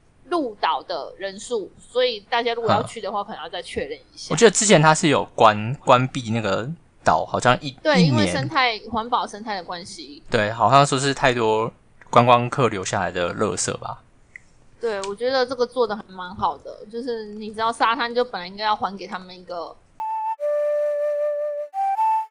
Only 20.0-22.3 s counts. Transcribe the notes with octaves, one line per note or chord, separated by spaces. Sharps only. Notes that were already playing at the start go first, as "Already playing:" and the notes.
Already playing: A5
D5
G5
A5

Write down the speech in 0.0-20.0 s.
入岛的人数，所以大家如果要去的话，可能要再确认一下我。记得之前他是有关关闭那个岛，好像一对，一因为生态环保生态的关系。对，好像说是太多观光客留下来的垃圾吧。对，我觉得这个做的还蛮好的，就是你知道沙滩就本来应该要还给他们一个